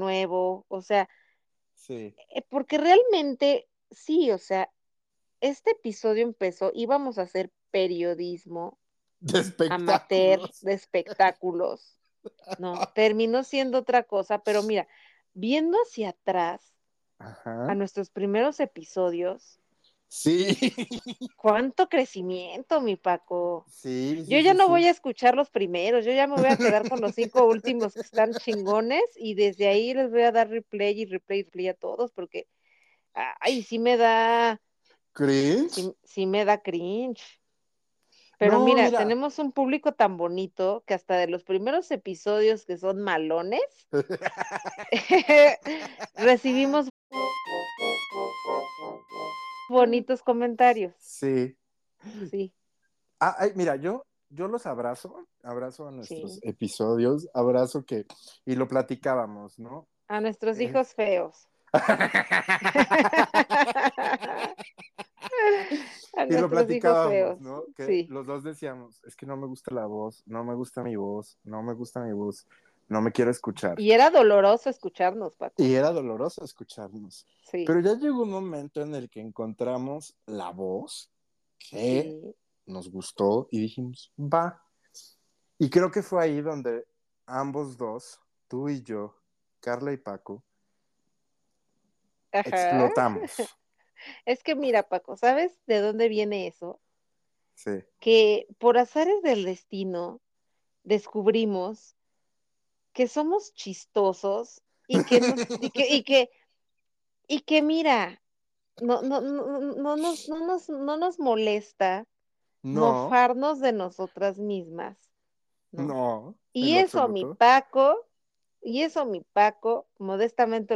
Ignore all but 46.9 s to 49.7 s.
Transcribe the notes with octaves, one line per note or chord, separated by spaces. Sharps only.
C#3 G3 C4 C6
G#1 G#2 F3 A#5
A#1 G#2 G3 A#3 C#6
C2 A#2 G3 C6
C#3 G3 C4 F4 A#4
A#1 G#2 D#3
G#1 G2 D#3 C6